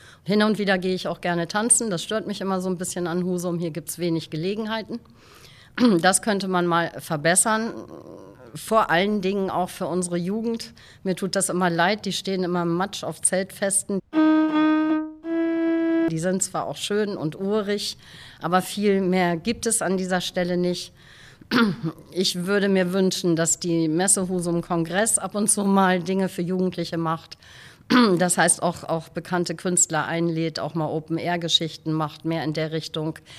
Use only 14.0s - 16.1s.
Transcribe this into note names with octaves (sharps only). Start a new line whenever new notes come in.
D#4
D#4
E4